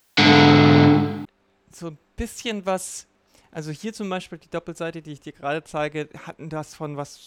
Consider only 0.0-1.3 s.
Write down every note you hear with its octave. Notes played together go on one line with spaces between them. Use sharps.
G#2 D3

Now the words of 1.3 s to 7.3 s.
so ein bisschen was. Also hier zum Beispiel die Doppelseite, die ich dir gerade zeige, hatten das von was